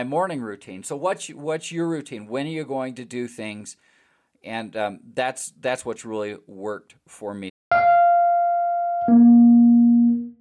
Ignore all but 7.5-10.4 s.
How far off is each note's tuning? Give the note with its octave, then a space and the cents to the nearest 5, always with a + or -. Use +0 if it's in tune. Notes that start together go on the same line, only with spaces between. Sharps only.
F5 -10
A#3 +25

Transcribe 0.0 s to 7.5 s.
morning routine. So what's what's your routine? When are you going to do things? And um, that's that's what's really worked for me.